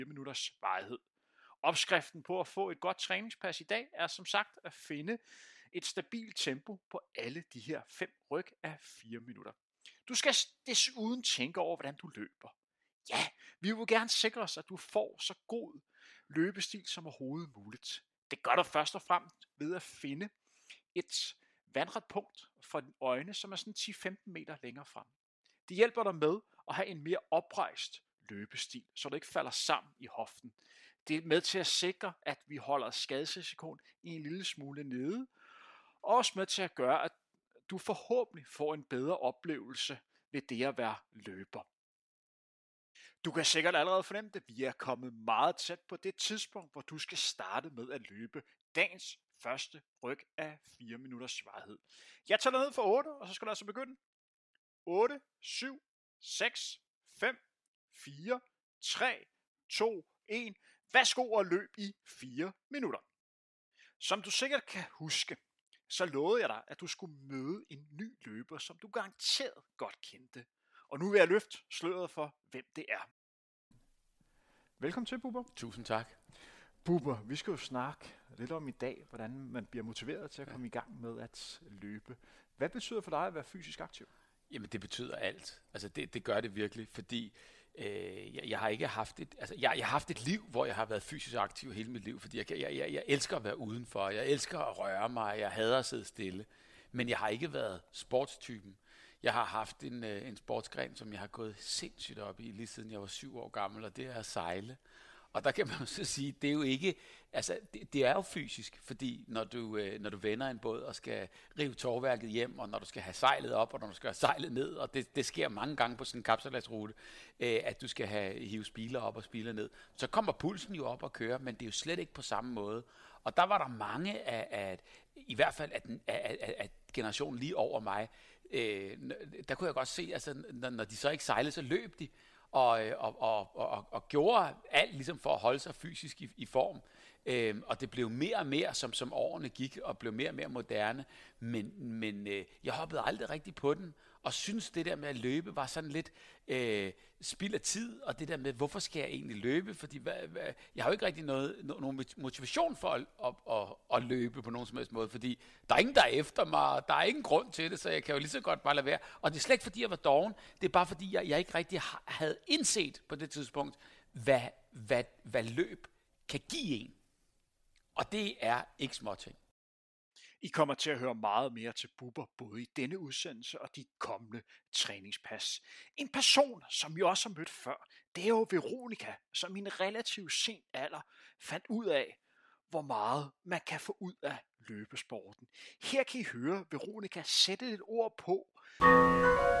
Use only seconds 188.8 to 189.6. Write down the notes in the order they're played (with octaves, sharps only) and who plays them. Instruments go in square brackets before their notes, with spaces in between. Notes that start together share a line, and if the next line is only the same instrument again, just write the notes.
[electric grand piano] F2 [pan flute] B4 [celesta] C#6 D#6 A#6
[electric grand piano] B5 C6 F#6
C#5 F5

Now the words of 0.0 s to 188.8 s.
minutters varighed. Opskriften på at få et godt træningspas i dag er som sagt at finde et stabilt tempo på alle de her fem ryg af 4 minutter. Du skal desuden tænke over, hvordan du løber. Ja, vi vil gerne sikre os, at du får så god løbestil som overhovedet muligt. Det gør du først og fremmest ved at finde et vandret punkt for dine øjne, som er sådan 10-15 meter længere frem. Det hjælper dig med at have en mere oprejst løbestil, så du ikke falder sammen i hoften. Det er med til at sikre, at vi holder skadesrisikoen i en lille smule nede, og også med til at gøre, at du forhåbentlig får en bedre oplevelse ved det at være løber. Du kan sikkert allerede fornemme det, vi er kommet meget tæt på det tidspunkt, hvor du skal starte med at løbe dagens første ryg af 4 minutters svarhed. Jeg tæller ned for 8, og så skal du altså begynde. 8, 7, 6, 5, 4, 3, 2, 1. Værsgo og løb i 4 minutter. Som du sikkert kan huske, så lovede jeg dig, at du skulle møde en ny løber, som du garanteret godt kendte. Og nu vil jeg løfte sløret for, hvem det er. Velkommen til, Bubber. Tusind tak. Bubber, vi skal jo snakke lidt om i dag, hvordan man bliver motiveret til at komme ja. i gang med at løbe. Hvad betyder for dig at være fysisk aktiv? Jamen det betyder alt. Altså det, det gør det virkelig, fordi øh, jeg, jeg har ikke haft et, altså jeg, jeg har haft et liv, hvor jeg har været fysisk aktiv hele mit liv, fordi jeg, jeg, jeg, jeg elsker at være udenfor, jeg elsker at røre mig, jeg hader at sidde stille, men jeg har ikke været sportstypen. Jeg har haft en, øh, en sportsgren, som jeg har gået sindssygt op i, lige siden jeg var syv år gammel, og det er at sejle. Og der kan man jo så sige, det er jo ikke, altså det, det er jo fysisk, fordi når du, øh, når du vender en båd og skal rive torværket hjem, og når du skal have sejlet op, og når du skal have sejlet ned, og det, det sker mange gange på sådan en kapseladsrute, øh, at du skal have hive spiler op og spiler ned, så kommer pulsen jo op og kører, men det er jo slet ikke på samme måde. Og der var der mange af, af i hvert fald af, at, af, af, af generationen lige over mig, øh, der kunne jeg godt se, altså når, når de så ikke sejlede, så løb de og, og, og, og, og gjorde alt ligesom for at holde sig fysisk i, i form. Øhm, og det blev mere og mere, som, som årene gik, og blev mere og mere moderne. Men, men øh, jeg hoppede aldrig rigtig på den, og synes det der med at løbe var sådan lidt øh, spild af tid, og det der med, hvorfor skal jeg egentlig løbe? Fordi hvad, hvad, jeg har jo ikke rigtig noget, no, nogen motivation for at, at, at, at løbe på nogen som helst måde, fordi der er ingen, der er efter mig, og der er ingen grund til det, så jeg kan jo lige så godt bare lade være. Og det er slet ikke, fordi jeg var doven, det er bare fordi, jeg, jeg ikke rigtig havde indset på det tidspunkt, hvad, hvad, hvad løb kan give en. Og det er ikke småting. I kommer til at høre meget mere til Bubber, både i denne udsendelse og de kommende træningspas. En person, som vi også har mødt før, det er jo Veronika, som i en relativt sen alder fandt ud af, hvor meget man kan få ud af løbesporten. Her kan I høre Veronika sætte et ord på,